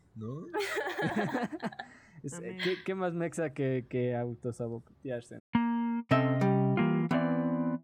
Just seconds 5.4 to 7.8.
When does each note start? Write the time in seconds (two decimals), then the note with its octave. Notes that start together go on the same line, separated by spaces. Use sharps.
5.55 A#3
6.11 C3 C4 C#4 A4 D#5 E5
6.41 G3
6.77 E3 A#3 F4
7.11 E3 B3 C4 D5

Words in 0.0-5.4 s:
¿no? Es- Amén. ¿qué, qué más mexa que, que autosabotearse,